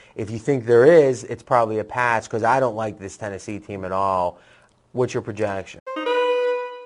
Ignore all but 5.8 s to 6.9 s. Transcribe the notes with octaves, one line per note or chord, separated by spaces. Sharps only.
C5
D#4
B4